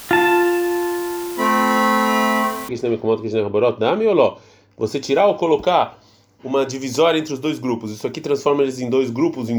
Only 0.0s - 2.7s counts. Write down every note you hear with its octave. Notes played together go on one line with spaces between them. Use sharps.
F4 A5
A3 C4 B5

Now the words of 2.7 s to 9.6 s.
que nem mekomot que nem raborot dami ou? Você tirar ou colocar uma divisória entre os dois grupos. Isso aqui transforma eles em dois grupos, em